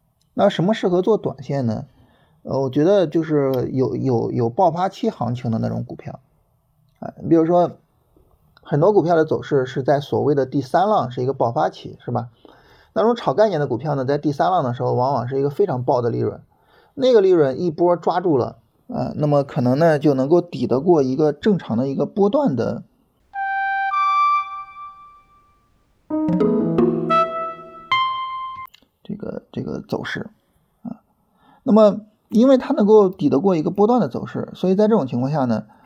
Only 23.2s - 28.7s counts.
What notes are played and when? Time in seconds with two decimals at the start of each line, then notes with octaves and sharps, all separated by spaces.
23.35 G5
23.91 D6
26.10 D#4
26.28 F3 F#3
26.40 A3 B3 G#4
26.60 E3
26.78 A#3 F4 F#4
27.10 E5
27.92 C6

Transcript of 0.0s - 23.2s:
那什么适合做短线呢？呃，我觉得就是有有有爆发期行情的那种股票，啊，你比如说很多股票的走势是在所谓的第三浪是一个爆发期，是吧？那种炒概念的股票呢，在第三浪的时候往往是一个非常爆的利润，那个利润一波抓住了，啊，那么可能呢就能够抵得过一个正常的一个波段的